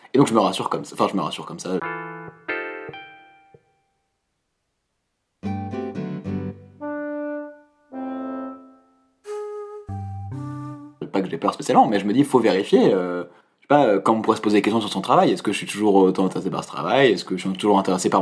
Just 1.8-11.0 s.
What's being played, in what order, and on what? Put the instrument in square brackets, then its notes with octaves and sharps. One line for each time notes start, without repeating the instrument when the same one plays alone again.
[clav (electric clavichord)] E3 F4 A4
D#4 F4 G4 A4 C5
G5
[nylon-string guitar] G2 A3 B4 G5
A3 B3 C4 F#4 G4
D3 D#3 F#3 A3 B3
G2 D3 F#3 G3 B3
[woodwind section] D4
F2 A2 C4
[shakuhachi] G#4
[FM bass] G2 [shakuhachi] G5
[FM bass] C3 [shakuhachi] D4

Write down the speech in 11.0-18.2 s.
Pas que j'ai peur spécialement, mais je me dis, faut vérifier. Euh, sais pas, euh, quand on pourrait se poser des questions sur son travail, est-ce que je suis toujours autant intéressé par ce travail Est-ce que je suis toujours intéressé par